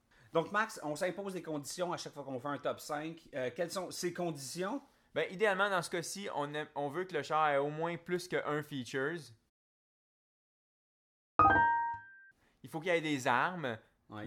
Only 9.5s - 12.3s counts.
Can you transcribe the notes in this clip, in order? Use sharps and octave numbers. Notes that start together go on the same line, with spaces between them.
D#6
G5
G6
A#5